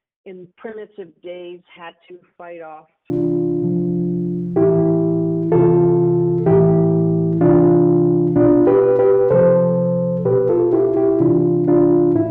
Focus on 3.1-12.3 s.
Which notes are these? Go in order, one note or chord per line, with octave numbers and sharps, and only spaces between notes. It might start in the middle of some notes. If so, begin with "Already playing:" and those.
Already playing: C3 E3 D4 F4
C3 F3
A2 E3 E4 G4
C3 E3 F4 A4
A2 E3 E4 G4
C3 E3 D4 F4
B2 D4 F4
G4 B4
G4 B4
C3 F3 A4 C5
B2 G4 B4
F4 A4
E4 G4
E4 G4
C3 E3 D4 F4
D4 F4
A2 E4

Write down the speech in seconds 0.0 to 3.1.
in primitive days, had to fight off